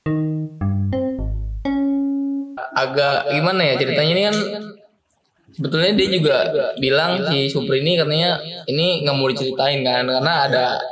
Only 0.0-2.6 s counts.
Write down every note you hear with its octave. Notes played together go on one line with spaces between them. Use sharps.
D#3
G2
C4
G#1
C#4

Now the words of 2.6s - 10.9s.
agak gimana ya ceritanya ini kan sebetulnya dia juga bilang si Supri ini katanya ini nggak mau diceritain kan karena ada